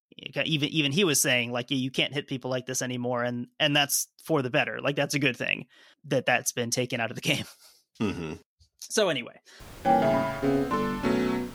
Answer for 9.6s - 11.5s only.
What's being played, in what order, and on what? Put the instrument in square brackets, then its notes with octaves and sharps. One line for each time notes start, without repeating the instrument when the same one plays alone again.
[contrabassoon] D#1 [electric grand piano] E3 A#3 [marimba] C#5 G5 G#5
[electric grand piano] A2 C#3 [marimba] E5
[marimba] B5
[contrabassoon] C#3 [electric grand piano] B3 C4
[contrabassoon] G1 [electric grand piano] D4 A4 [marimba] C6
[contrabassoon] B2 [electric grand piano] F#3 A3 C#4